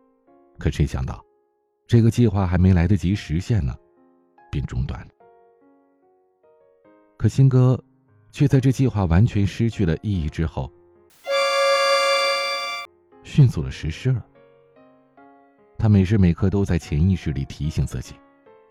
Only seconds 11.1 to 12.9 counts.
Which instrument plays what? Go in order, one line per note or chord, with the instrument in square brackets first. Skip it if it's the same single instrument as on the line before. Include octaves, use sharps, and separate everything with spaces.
[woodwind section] C#5 [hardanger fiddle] F5 D6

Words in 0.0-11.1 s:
可谁想到，这个计划还没来得及实现呢。便中断了。可新哥，却在这计划完全失去了意义之后，